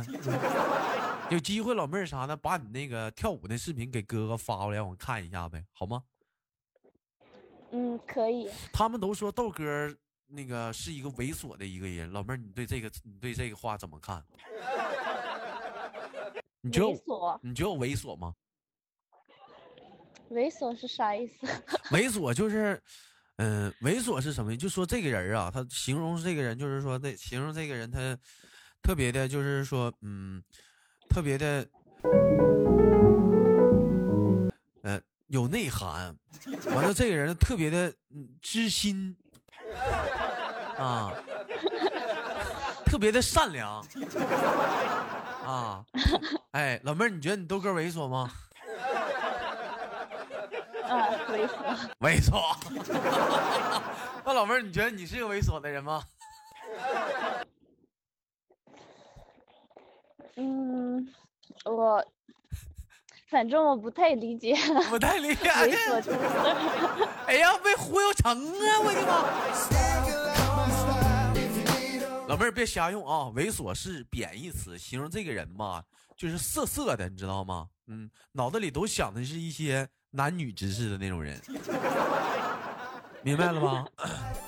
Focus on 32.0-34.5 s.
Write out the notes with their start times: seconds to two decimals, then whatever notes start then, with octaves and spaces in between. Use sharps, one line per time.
32.04 B4
32.12 E1 C#5
32.30 D3
32.39 B4
32.48 G#3
32.66 B1 G#4
32.78 A4
32.84 G#3
32.92 G#4
33.01 A2 F#4
33.18 F#3 G#4
33.32 B3 A4
33.45 A4
33.55 B3 B4
33.72 A1
33.90 F#3
34.08 G#2
34.25 F#3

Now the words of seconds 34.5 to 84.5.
呃，有内涵。完了，这个人特别的，嗯，知心啊，特别的善良啊。哎，老妹儿，你觉得你豆哥猥琐吗？啊，猥琐。猥琐。那老妹儿，你觉得你是个猥琐的人吗？嗯，我反正我不太理解不太理解。哎呀，被忽悠成啊！我的妈！老妹儿别瞎用啊！猥琐是贬义词，形容这个人嘛，就是色色的，你知道吗？嗯，脑子里都想的是一些男女之事的那种人，明白了吗？